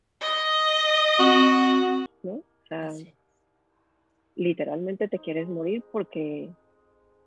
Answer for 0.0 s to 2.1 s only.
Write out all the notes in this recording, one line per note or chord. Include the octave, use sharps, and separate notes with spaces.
D#5
C4 F#4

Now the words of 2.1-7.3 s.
¿no? O sea, literalmente te quieres morir porque,